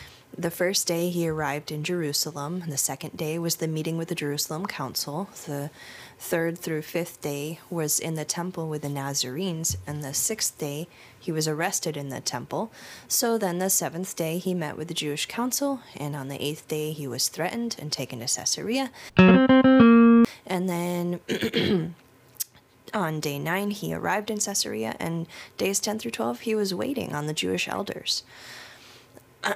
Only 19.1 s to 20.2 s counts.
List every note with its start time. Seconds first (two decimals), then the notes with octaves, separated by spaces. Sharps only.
19.19 F#3
19.28 A#3
19.34 C4
19.49 C4
19.64 C4
19.80 A#3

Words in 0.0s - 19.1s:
The first day he arrived in Jerusalem. and The second day was the meeting with the Jerusalem Council. The third through fifth day was in the temple with the Nazarenes. And the sixth day he was arrested in the temple. So then the seventh day he met with the Jewish Council. And on the eighth day he was threatened and taken to Caesarea.